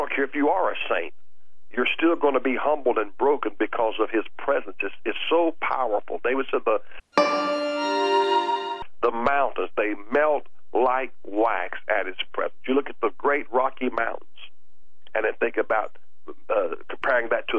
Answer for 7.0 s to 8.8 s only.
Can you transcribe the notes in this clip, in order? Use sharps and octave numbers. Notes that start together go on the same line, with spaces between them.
D4 D5 F6
F4 G4 A#5